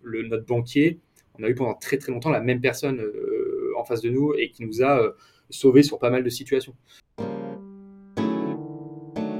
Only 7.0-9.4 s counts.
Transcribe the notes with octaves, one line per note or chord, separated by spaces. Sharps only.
C#3 F3 G3 A#3
D#3 F#3 A3 C#4 E4 G#4
E3
D#3
D3
D#3 F#3 A3 D4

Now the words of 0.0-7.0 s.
Notre banquier, on a eu pendant très très longtemps la même personne en face de nous et qui nous a sauvé sur pas mal de situations.